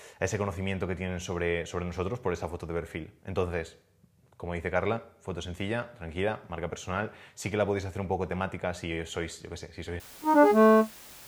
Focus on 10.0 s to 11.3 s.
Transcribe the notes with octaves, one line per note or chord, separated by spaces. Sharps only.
D#4
D4
G#4
A3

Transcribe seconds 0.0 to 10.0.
ese conocimiento que tienen sobre, sobre nosotros por esa foto de perfil. Entonces, como dice Carla, foto sencilla, tranquila, marca personal. Sí que la podéis hacer un poco temática si sois, yo qué sé, si sois